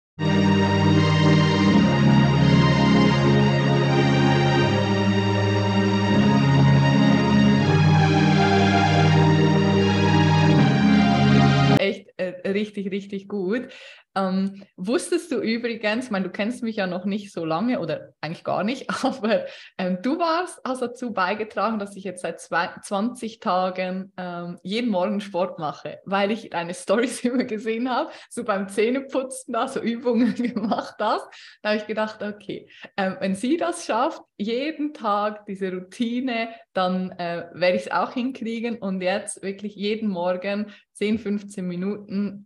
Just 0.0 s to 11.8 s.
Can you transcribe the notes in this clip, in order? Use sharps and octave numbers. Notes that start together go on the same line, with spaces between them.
G2 D#3 G3 A#5
C6
D#2 C#3 F3 G#3 A#5
C6
F2 C#3 F3 G#3 A#5
G5
G#2 G3 A#5
F2 C#3 G#3 A#5
A#5
A#5
G2 D#3 G3 G#5
G5
F5
G2 D#3 G3 A#5
G#5
F2 C#3 G#3 G5
F5
D#5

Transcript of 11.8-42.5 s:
echt äh, richtig, richtig gut. Ähm, wusstest du übrigens, ich meine, du kennst mich ja noch nicht so lange oder eigentlich gar nicht, aber ähm, du warst, hast dazu beigetragen, dass ich jetzt seit zwei, 20 Tagen ähm, jeden Morgen Sport mache, weil ich deine Stories immer gesehen habe, so beim Zähneputzen da so Übungen gemacht hast. Da habe ich gedacht, okay, ähm, wenn sie das schafft, jeden Tag diese Routine, dann äh, werde ich es auch hinkriegen und jetzt wirklich jeden Morgen 10, 15 Minuten